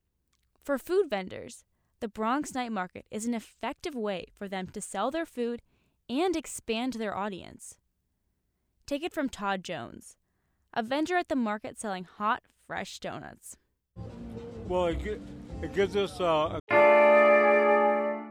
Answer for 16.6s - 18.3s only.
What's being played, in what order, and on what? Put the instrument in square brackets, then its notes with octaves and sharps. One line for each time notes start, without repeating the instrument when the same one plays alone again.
[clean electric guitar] A3 D4 F4 [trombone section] G#4 [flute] D5